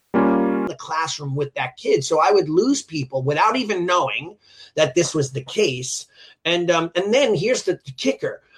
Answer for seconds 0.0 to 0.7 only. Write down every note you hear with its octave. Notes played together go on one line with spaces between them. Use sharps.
G3 A#3 C#4 F4